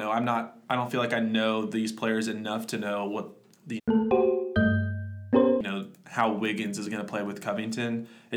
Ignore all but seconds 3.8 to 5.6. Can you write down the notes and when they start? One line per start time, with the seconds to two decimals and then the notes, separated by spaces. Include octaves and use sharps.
3.88 A3 A#3 A4
4.11 F#4 G4 C5
4.56 G2 A3 D#5 G6
5.33 B3 C#4 G4 A#4 C5